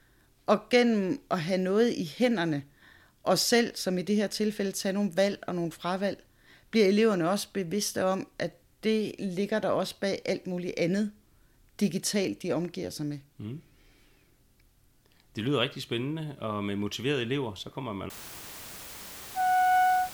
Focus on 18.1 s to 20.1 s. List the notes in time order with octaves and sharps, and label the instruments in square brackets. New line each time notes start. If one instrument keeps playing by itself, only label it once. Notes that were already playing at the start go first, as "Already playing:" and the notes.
[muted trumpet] F#5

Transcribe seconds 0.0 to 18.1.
Og gennem at have noget i hænderne, og selv, som i det her tilfælde, tage nogle valg og nogle fravalg, bliver eleverne også bevidste om, at det ligger der også bag alt muligt andet digitalt, de omgiver sig med. Mm. Det lyder rigtig spændende, og med motiverede elever, så kommer man